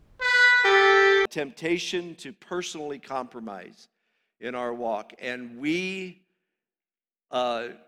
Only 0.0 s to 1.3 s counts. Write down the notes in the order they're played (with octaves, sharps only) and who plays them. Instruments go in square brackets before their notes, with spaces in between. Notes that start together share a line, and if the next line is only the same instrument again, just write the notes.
[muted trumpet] B4
[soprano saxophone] G4 [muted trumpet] A4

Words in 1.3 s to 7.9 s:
temptation to personally compromise in our walk. And we, uh,